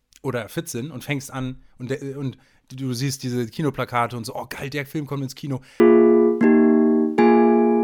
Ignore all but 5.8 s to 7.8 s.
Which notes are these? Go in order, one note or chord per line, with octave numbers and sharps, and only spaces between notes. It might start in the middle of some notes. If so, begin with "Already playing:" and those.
Already playing: A#3 F4 G#4
A#3 D#4 G4
A#3 F4 G#4 G#5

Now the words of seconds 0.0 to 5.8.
oder 14 und fängst an und, und du siehst diese Kinoplakate und so, oh geil, der Film kommt ins Kino.